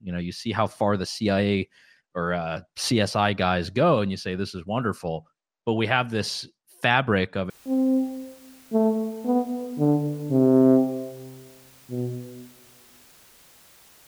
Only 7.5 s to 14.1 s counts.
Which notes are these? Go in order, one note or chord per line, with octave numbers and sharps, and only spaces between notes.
C4
A3
B3
D3
C3
B2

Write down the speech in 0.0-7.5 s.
You know, you see how far the CIA or uh, CSI guys go, and you say this is wonderful. But we have this fabric of